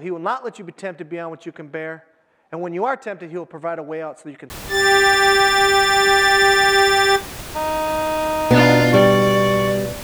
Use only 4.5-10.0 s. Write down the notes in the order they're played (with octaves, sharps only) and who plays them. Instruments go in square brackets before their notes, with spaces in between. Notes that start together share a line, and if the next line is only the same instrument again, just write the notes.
[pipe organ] G4 A6
[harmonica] D#4
[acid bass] B2 [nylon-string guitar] B3 [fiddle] D4 F4
[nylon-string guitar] G3 [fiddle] D5 [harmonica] C#6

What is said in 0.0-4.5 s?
He will not let you be tempted beyond what you can bear. And when you are tempted, He will provide a way out so that you can